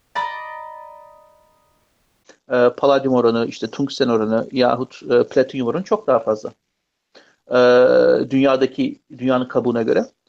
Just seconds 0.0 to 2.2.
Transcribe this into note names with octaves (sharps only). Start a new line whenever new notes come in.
D5 D#5 A#5 B5